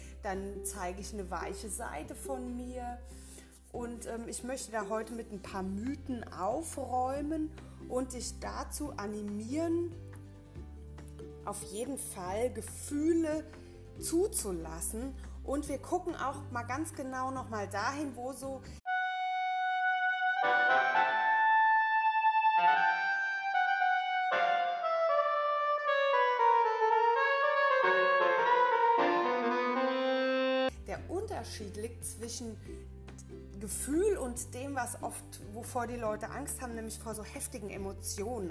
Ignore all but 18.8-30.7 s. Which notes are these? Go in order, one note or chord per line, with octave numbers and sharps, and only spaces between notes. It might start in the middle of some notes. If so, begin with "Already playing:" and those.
F#5
G5
B4 D5 F#5
C5 E5 G5
E5 F#5 A5
F5
F#5
G5
F#5
G5
F#5
C5 D5 F5
E5
D5
D5
C#5
B4
A#4
A#4
A4
A4
A#4
C#5
D5
C#5
C5
F#4 A#4 C#5
F4 A4 C5
A#4
B4
A#4
C4 D4 F4
B3
A#3
B3
C4